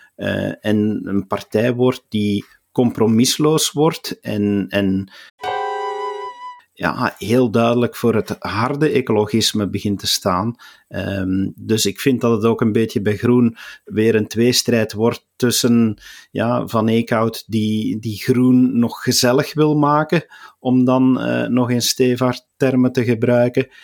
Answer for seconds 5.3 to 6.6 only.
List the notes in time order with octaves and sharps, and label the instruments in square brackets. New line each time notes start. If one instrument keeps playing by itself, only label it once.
[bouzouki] G4 G5 [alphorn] G#4 [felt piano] C5 F#5 [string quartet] B5